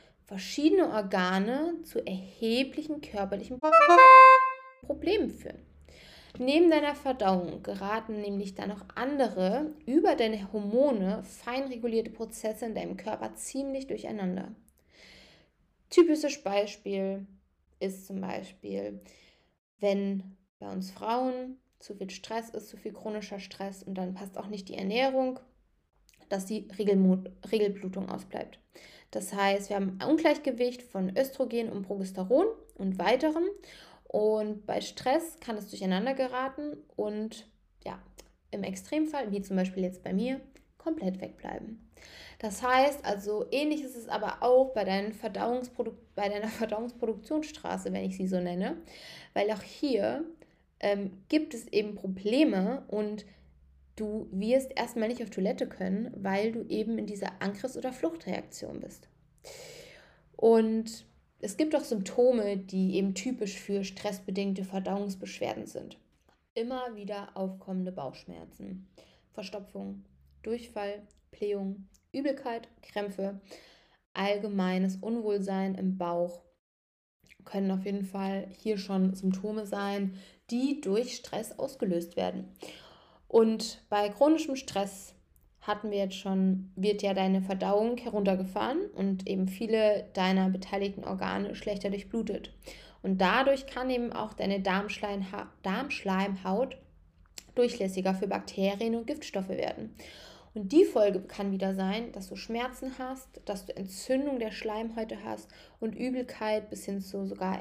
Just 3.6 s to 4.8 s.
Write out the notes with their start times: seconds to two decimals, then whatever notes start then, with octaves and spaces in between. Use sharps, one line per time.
3.63 D#4
3.72 E5
3.80 D5
3.89 F4
3.97 C5